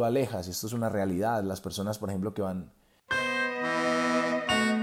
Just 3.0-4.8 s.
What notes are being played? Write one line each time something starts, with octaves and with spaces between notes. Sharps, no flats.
B3 C5 D#5 G6
E3
A3 F#4 F7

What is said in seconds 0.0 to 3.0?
alejas. Esto es una realidad. Las personas, por ejemplo, que van